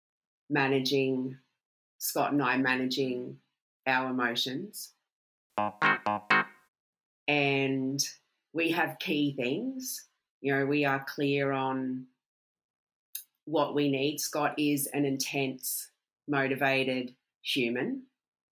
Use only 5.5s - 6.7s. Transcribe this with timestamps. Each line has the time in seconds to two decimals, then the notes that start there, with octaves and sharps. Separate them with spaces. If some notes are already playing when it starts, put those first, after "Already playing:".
5.58 G#2
5.82 D#3 G#3 C4 F#4
6.06 G#2
6.30 D#3 G#3 C4 F#4